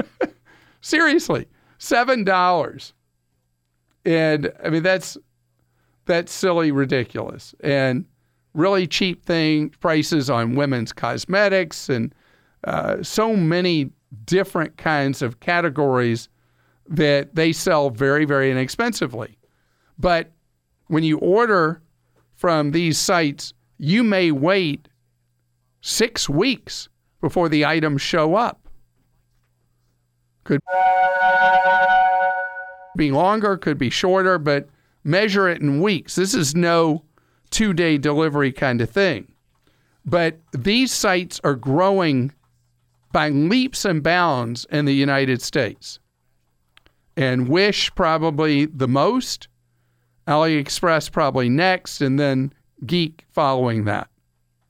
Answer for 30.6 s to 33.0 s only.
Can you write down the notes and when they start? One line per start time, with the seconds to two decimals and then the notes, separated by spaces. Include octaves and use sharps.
30.68 C#5 F#5 A#5 F#6